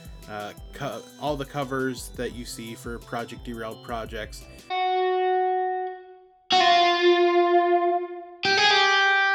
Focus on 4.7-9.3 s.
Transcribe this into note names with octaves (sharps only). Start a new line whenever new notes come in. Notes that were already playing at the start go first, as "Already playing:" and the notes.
Already playing: F#4
F#4
F4
G4
G#4
G4